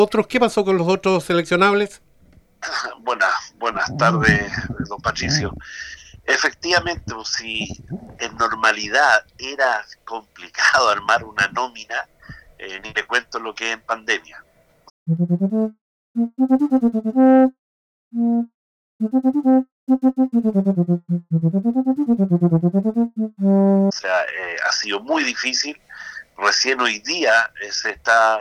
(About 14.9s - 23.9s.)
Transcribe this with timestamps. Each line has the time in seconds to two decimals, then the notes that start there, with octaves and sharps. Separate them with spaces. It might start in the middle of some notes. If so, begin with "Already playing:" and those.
15.07 E3
15.18 F3
15.29 F3
15.40 G3
15.51 A3
16.16 A#3
16.38 C4
16.49 C4
16.60 D4
16.71 C4
16.82 A#3
16.93 A3
17.04 A3
17.14 C4
18.13 A#3
19.00 A3
19.12 C4
19.23 C4
19.34 D4
19.44 C4
19.88 C4
20.03 C4
20.17 C4
20.33 A#3
20.43 A3
20.54 G3
20.65 G3
20.76 F3
20.87 F3
21.09 F3
21.31 E3
21.42 E3
21.52 G3
21.64 A#3
21.75 C4
21.85 C4
21.97 D4
22.07 A#3
22.18 G3
22.30 F3
22.41 F3
22.51 E3
22.62 F3
22.73 G3
22.84 A3
22.95 A#3
23.17 A3
23.39 G3